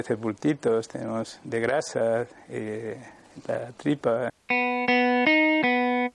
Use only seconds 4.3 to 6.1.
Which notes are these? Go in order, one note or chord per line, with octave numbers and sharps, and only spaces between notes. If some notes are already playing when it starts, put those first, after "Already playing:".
B3
B3
D#4
B3